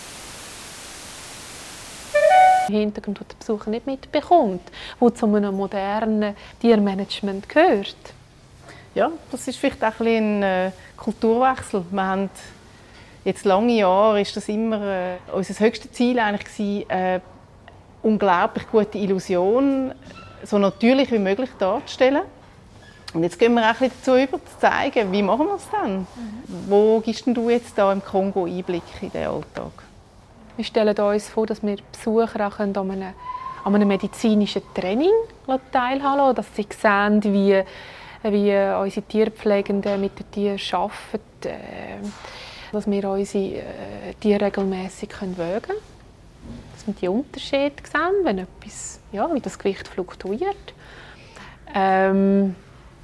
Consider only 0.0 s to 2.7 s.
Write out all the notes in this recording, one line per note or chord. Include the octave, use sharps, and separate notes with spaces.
D5
D#5
F#5